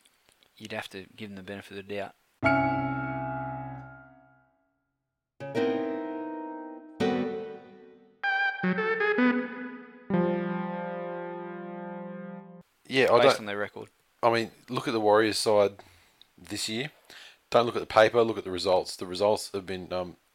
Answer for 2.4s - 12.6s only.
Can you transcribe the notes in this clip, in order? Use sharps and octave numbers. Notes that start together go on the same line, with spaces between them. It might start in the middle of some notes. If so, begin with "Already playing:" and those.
C2 C#4 E5 G#5 F6 C#7
C#3
B3 C4 D#4 E4 A#4
D#3 G3 B3 C4 F#4 A4
G5
F#3
A4
G#4
B3
F3 G3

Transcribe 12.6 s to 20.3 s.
yeah. I based don't. on their record. I mean, look at the Warriors side this year. Don't look at the paper. Look at the results. The results have been um,